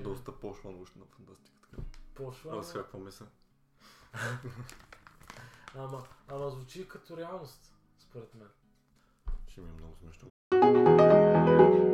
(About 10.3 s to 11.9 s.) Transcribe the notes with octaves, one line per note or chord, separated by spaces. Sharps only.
F#4
B2 G#4
F#4
E2 G#4
D#5
G#3 D#5
E2
B4
F#3 G#4